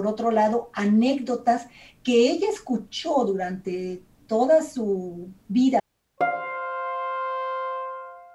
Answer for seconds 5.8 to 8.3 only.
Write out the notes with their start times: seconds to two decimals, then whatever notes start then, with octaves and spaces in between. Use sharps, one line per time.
6.21 C5 F5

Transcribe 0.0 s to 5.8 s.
otro lado anécdotas que ella escuchó durante toda su vida